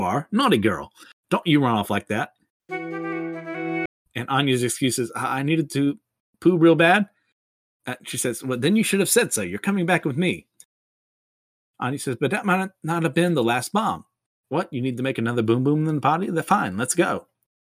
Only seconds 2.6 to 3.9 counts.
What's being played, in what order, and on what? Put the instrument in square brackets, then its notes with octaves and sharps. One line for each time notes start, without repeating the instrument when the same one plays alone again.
[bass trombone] E3 [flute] F#4
[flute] G4
G4
F#4
E4
E4
[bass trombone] E3 [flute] F#4